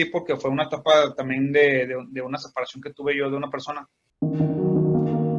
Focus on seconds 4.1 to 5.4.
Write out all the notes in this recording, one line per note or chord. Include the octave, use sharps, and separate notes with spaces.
D#3
D#3
F#3
D#3
A#3
A#3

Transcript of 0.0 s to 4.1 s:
porque fue una etapa también de, de, una separación que tuve yo de una persona.